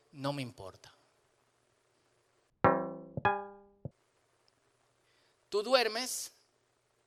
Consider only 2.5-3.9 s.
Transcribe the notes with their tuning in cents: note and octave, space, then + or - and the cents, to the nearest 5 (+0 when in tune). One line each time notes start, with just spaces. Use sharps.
E3 +10 G3 -40 C4 +40
G3 +30 G#5 +0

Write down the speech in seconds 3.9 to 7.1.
Tú duermes